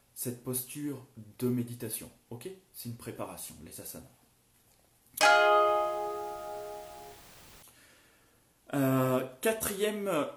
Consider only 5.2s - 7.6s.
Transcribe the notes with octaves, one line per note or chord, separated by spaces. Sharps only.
F4 G#4 D#5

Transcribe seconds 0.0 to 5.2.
cette posture de méditation. Ok? C'est une préparation, les asanas.